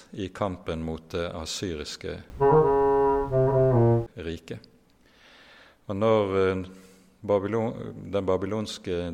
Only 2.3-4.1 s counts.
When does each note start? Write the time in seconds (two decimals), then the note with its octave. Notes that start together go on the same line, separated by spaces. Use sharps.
2.40 C#3
2.51 D#3
2.61 C#3
3.29 C3
3.47 C#3
3.52 C3
3.74 A#2